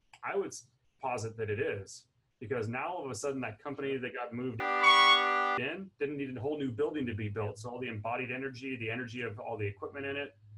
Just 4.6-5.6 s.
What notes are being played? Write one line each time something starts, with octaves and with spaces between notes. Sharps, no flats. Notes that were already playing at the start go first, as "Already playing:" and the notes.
Already playing: B3 D4 G4
B5 C#6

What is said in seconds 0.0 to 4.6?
I would posit that it is, because now all of a sudden that company that got moved